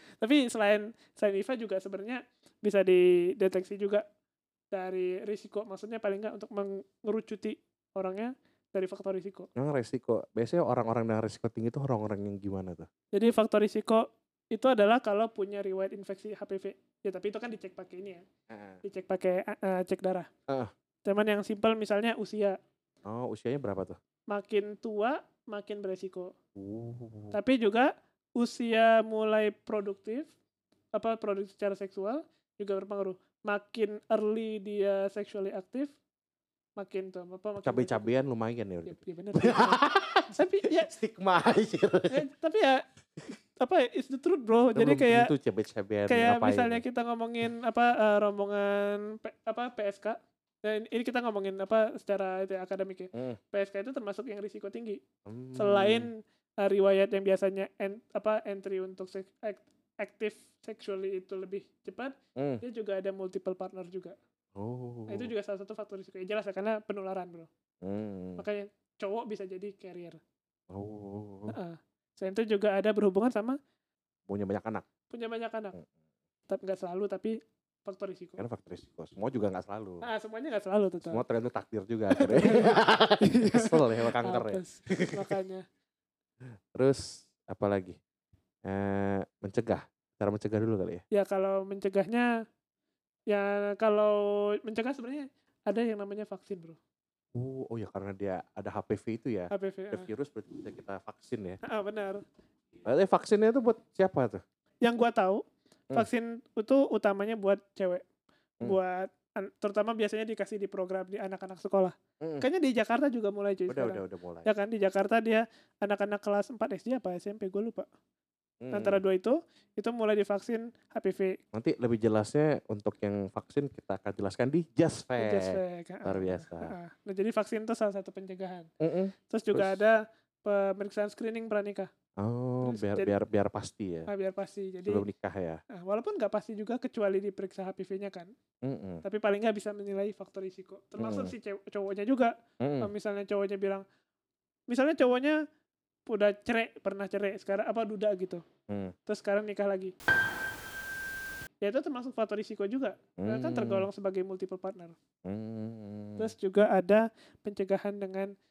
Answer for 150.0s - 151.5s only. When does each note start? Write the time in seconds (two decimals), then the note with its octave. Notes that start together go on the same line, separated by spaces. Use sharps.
150.08 G6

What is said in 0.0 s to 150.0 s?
Tapi selain selain IVA juga sebenarnya bisa dideteksi juga dari risiko. Maksudnya paling nggak untuk mengerucuti orangnya dari faktor risiko. Memang resiko. Biasanya orang-orang dengan resiko tinggi itu orang-orang yang gimana tuh? Jadi faktor risiko itu adalah kalau punya riwayat infeksi HPV. Ya tapi itu kan dicek pakai ini ya. Dicek pakai eh, cek darah. Ah. Cuman yang simpel misalnya usia. Oh usianya berapa tuh? Makin tua makin beresiko. Uh. Tapi juga usia mulai produktif, apa produktif secara seksual juga berpengaruh. Makin early dia sexually aktif, makin tuh apa makin Cabai-cabean lumayan ya. Ya, ya sih, bener. tapi ya, Stigma aja. eh, tapi ya apa ya, it's the truth bro. Jadi kayak itu cabai-cabean kayak ngapain. misalnya kita ngomongin apa eh, rombongan P- apa PSK. Nah, ini- ini kita ngomongin apa secara itu ya, akademik ya. Hmm. PSK itu termasuk yang risiko tinggi. Hmm. selain uh, riwayat yang biasanya en, apa entry untuk sek, active sexually itu lebih cepat, Hmm. dia juga ada multiple partner juga. Oh. Nah, itu juga salah satu faktor risiko. Ya, jelas ya karena penularan, Bro. Hmm. Makanya cowok bisa jadi carrier. Oh. Heeh. Selain itu juga ada berhubungan sama Punya banyak anak. punya banyak anak. Hmm. Tapi nggak selalu, tapi faktor risiko. Karena faktor risiko. Semua juga nggak selalu. Nah, semuanya nggak selalu tetap. Semua tergantung takdir juga akhirnya. Kesel ya kanker ya. Makanya. Terus apa lagi? Eh, mencegah. Cara mencegah dulu kali ya. Ya kalau mencegahnya ya kalau mencegah sebenarnya ada yang namanya vaksin, Bro. Oh, oh ya karena dia ada HPV itu ya. HPV. Ada virus berarti bisa kita vaksin ya. Ah, benar. Berarti vaksinnya itu buat siapa tuh? Yang gua tahu Hmm. vaksin itu utamanya buat cewek. Hmm. Buat terutama biasanya dikasih di program di anak-anak sekolah. Mm. Kayaknya di Jakarta juga mulai cuy Udah, sekarang. udah, udah mulai. Ya kan di Jakarta dia anak-anak kelas 4 SD apa SMP gue lupa. Mm. Antara dua itu itu mulai divaksin HPV. Nanti lebih jelasnya untuk yang vaksin kita akan jelaskan di Just Fact. Just Fact, Luar biasa. ah, ah. Nah, jadi vaksin itu salah satu pencegahan. Mm-mm. Terus juga Terus? ada pemeriksaan screening pranikah. Oh, Terus biar jadi- biar biar pasti ya. Ah, biar pasti. Jadi Sebelum nikah ya. ah, walaupun nggak pasti juga kecuali diperiksa HPV-nya kan. Mm-mm. Tapi paling nggak bisa menilai faktor risiko. Termasuk Hmm. si cowoknya juga. Mm-mm. Kalau misalnya cowoknya bilang misalnya cowoknya udah cerai, pernah cerai, sekarang apa duda gitu. Mm. Terus sekarang nikah lagi.